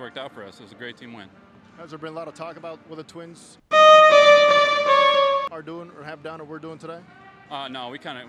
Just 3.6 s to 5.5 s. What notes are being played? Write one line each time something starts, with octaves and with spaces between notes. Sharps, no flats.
D#5
D5
D5
C#5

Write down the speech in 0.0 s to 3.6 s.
worked out for us. It was a great team win. Has there been a lot of talk about what the Twins